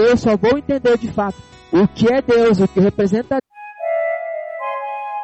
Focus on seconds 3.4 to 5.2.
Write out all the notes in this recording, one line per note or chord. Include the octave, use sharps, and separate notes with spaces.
G#5
D5 E5 F5
D#5
E5
C#5 G#5 C6
G#5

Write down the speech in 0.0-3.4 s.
eu só vou entender de fato o que é Deus, o que representa